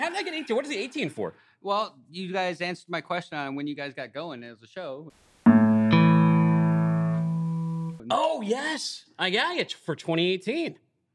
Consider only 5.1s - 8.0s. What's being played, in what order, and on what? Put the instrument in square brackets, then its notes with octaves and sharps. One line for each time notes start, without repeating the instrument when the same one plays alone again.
[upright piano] A2
[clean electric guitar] E3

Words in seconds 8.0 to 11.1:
And Oh, yes. I got it for 2018.